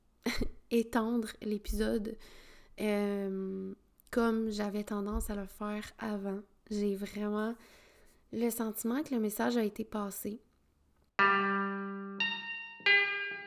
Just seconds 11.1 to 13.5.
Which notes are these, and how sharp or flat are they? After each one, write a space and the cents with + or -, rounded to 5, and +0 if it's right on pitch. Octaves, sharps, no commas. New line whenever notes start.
G3 +5
A#5 -20
G4 +40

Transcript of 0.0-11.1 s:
étendre l'épisode. Euh, comme j'avais tendance à le faire avant. J'ai vraiment le sentiment que le message a été passé.